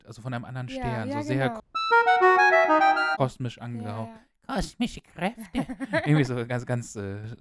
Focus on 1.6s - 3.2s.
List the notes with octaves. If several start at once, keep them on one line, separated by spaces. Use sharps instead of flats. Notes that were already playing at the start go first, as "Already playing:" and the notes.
E6
A#4
F#5
F#4
G#5
E5
D#4
G5
F6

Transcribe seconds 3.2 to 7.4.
kosmisch angehaucht. Kosmische Kräfte. Irgendwie so ganz, ganz, äh,